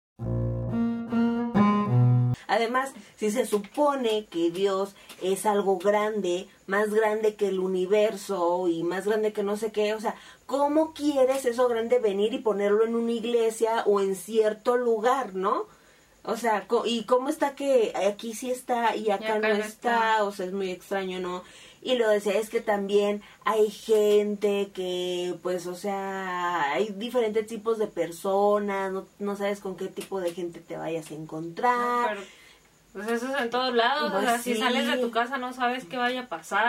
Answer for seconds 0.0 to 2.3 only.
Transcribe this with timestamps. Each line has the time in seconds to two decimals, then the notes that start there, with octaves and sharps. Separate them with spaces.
0.19 A#1
0.70 A#3
1.09 A#3
1.54 G#3
1.89 B2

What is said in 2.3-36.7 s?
Además, si se supone que Dios es algo grande, más grande que el universo y más grande que no sé qué, o sea, ¿cómo quieres eso grande venir y ponerlo en una iglesia o en cierto lugar, no? O sea, co- ¿y cómo está que aquí sí está y acá, acá no no está? está? O sea, es muy extraño, ¿no? Y lo decía, es que también hay gente que, pues, o sea, hay diferentes tipos de personas, no, no sabes con qué tipo de gente te vayas a encontrar. Pero, pues eso es en todos lados. Pues o sea, si sales de tu casa no sabes qué vaya a pasar.